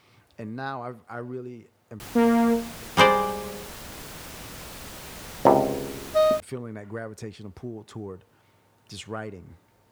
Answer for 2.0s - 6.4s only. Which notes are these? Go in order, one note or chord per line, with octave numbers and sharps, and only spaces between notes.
A#3
G3 G#3 C5 D5
C#2 C3
D#5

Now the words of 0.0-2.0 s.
and now I I really am